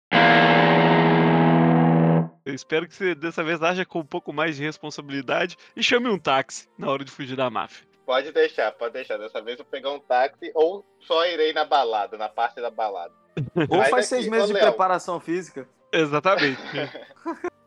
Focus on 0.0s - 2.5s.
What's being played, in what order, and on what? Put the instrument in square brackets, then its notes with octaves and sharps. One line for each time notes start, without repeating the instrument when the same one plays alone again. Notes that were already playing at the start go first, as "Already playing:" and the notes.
[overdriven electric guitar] E2 A#3